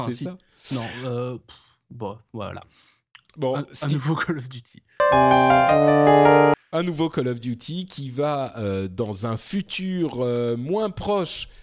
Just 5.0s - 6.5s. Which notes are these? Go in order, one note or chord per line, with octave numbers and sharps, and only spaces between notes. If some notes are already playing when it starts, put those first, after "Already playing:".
Already playing: C5 D5
C3 G#5
G5
F5
D3 D#5
D5
G#4
A#4